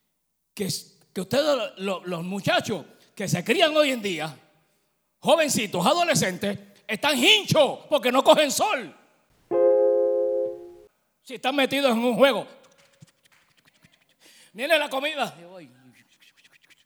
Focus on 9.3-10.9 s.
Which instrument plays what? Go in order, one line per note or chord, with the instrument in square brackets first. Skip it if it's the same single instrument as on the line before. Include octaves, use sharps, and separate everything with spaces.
[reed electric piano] F4 G#4 C5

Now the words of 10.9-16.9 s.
Si están metidos en un juego. Viene la comida.